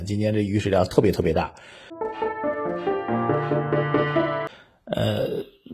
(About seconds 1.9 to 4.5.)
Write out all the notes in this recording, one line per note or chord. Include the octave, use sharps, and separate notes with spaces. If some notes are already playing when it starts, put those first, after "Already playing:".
Already playing: E4
A4
A4
D4
F3
G4
A#2
D3
D3
D3
D3
E4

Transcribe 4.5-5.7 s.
呃，